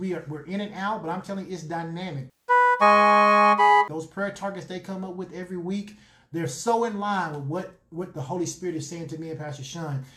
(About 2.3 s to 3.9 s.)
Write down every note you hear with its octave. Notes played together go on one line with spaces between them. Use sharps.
B4
G#3 D#5 G#5 C#6
G#4 B5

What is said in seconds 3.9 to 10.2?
Those prayer targets they come up with every week, they're so in line with what, what the Holy Spirit is saying to me and Pastor Sean.